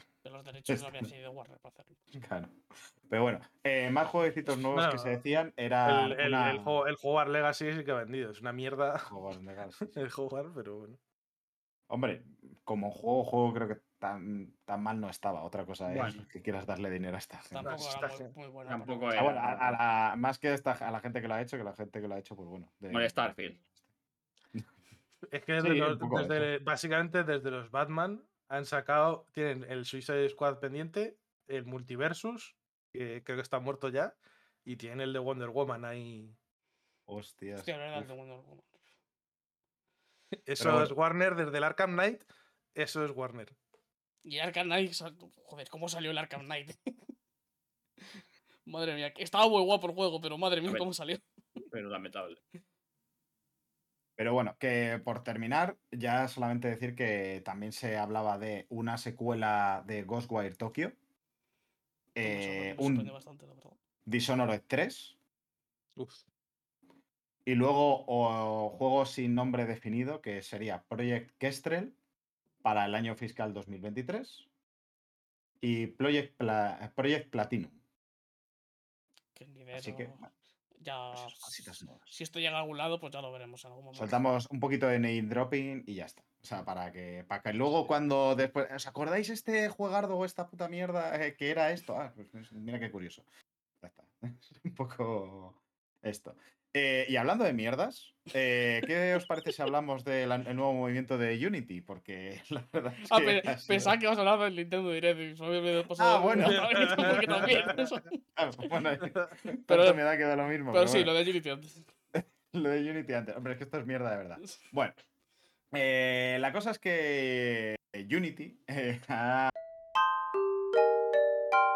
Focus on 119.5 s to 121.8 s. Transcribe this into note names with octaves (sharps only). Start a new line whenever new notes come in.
E5
A5 C6 D#6 G6
G4
A#4 D#5 G#5
D5
G5 C6 F6